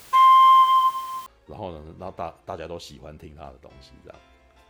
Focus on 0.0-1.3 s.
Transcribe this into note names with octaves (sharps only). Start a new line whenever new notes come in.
C6